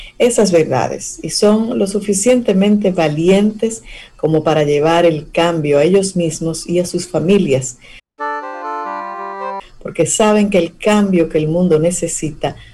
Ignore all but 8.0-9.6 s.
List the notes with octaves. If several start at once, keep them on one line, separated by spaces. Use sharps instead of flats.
D4 A4 D5
G4 C5
F4
A4
G3 G4
G3
C5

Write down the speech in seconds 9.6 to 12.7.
porque saben que el cambio que el mundo necesita